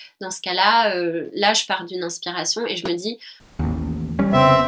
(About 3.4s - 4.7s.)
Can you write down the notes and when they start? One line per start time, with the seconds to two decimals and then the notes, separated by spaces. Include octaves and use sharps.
3.59 A1 D#2
4.19 G3 C#4
4.33 F1 C#3 B3 C4 E5